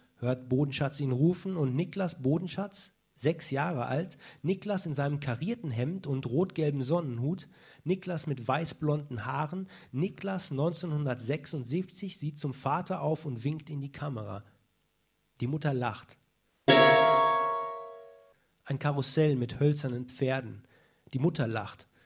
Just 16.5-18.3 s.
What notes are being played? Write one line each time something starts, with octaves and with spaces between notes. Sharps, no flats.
A#4 C#5 E5 F5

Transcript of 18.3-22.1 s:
Ein Karussell mit hölzernen Pferden. Die Mutter lacht.